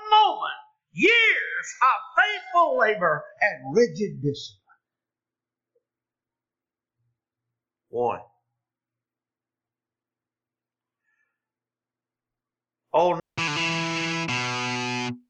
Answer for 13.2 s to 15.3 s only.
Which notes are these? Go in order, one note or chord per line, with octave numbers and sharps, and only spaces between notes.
E3
D3
E3
B2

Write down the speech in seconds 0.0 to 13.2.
moment years of faithful labor and rigid discipline. One. Oh,